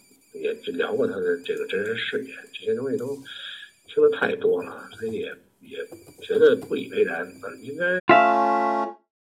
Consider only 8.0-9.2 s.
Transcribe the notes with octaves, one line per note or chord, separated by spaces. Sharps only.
A3 C#4 F4 E5 F5